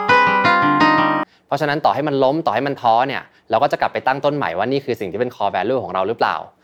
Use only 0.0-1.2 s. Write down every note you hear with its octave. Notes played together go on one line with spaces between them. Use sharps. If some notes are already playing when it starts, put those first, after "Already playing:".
Already playing: G3 G#4
C4 B4
G3
C4 F4
D3
D3 D#4
G3